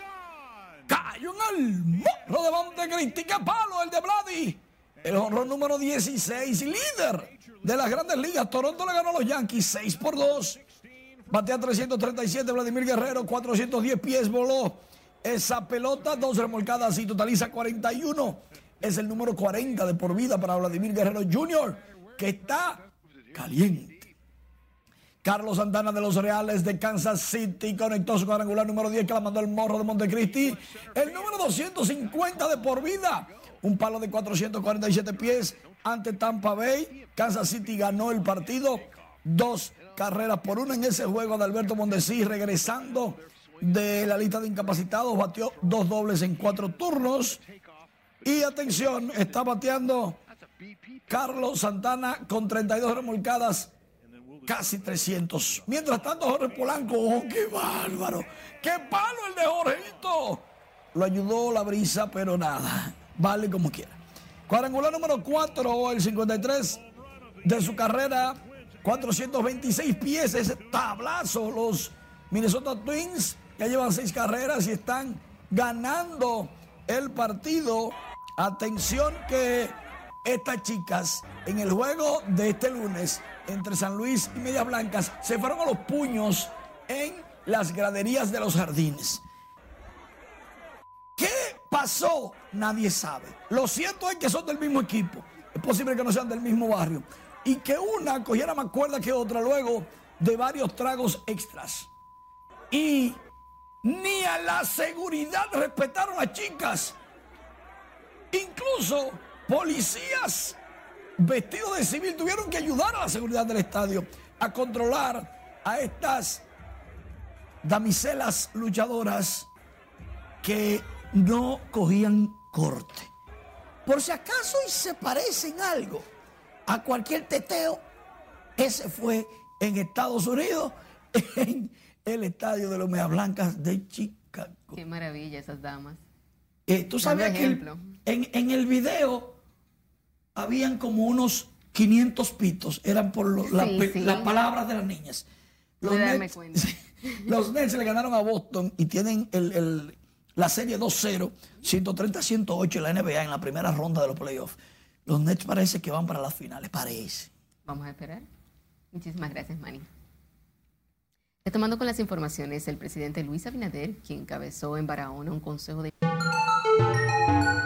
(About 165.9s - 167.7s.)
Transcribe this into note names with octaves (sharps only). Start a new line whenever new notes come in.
E3
F6
A5
E6
A4
A#2
A#6
G#5
G2
F#6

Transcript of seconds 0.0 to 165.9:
Cayó en el morro de Montecristi. ¡Qué palo el de Vladi! El honrón número 16, líder de las grandes ligas. Toronto le ganó a los Yankees 6 por 2. Batea 337 Vladimir Guerrero, 410 pies voló. Esa pelota, dos remolcadas y totaliza 41. Es el número 40 de por vida para Vladimir Guerrero Jr., que está caliente. Carlos Santana de los Reales de Kansas City conectó su cuadrangular número 10 que la mandó el morro de Montecristi. El número 250 de por vida. Un palo de 447 pies ante Tampa Bay. Kansas City ganó el partido. Dos carreras por una en ese juego de Alberto Mondesí regresando de la lista de incapacitados. Batió dos dobles en cuatro turnos. Y atención, está bateando Carlos Santana con 32 remolcadas casi 300. Mientras tanto, Jorge Polanco, oh, qué bárbaro, qué palo el de Jorgito. Lo ayudó la brisa, pero nada, vale como quiera. Cuadrangular número 4, el 53 de su carrera, 426 pies, ese tablazo. Los Minnesota Twins ya llevan seis carreras y están ganando el partido. Atención que estas chicas en el juego de este lunes entre San Luis y Medias Blancas se fueron a los puños en las graderías de los jardines. ¿Qué pasó? Nadie sabe. Lo cierto es que son del mismo equipo. Es posible que no sean del mismo barrio. Y que una cogiera más cuerda que otra luego de varios tragos extras. Y ni a la seguridad respetaron a chicas. Incluso policías vestidos de civil tuvieron que ayudar a la seguridad del estadio a controlar a estas damiselas luchadoras que no cogían corte. Por si acaso y se parecen algo a cualquier teteo, ese fue en Estados Unidos, en el estadio de los Meas Blancas de Chicago. Qué maravilla esas damas. Eh, Tú sabes que el- en, en el video habían como unos 500 pitos, eran por lo- la Sí, pe- sí. las palabras de las niñas. Los Nets, cuenta. los Nets le ganaron a Boston y tienen el- el- la serie 2-0, 130-108 en la NBA en la primera ronda de los playoffs. Los Nets parece que van para las finales, parece. Vamos a esperar. Muchísimas gracias, Manny. Retomando con las informaciones, el presidente Luis Abinader, quien encabezó en Barahona un consejo de